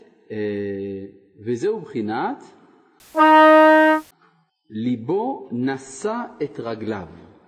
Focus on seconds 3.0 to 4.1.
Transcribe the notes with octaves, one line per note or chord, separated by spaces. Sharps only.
D#4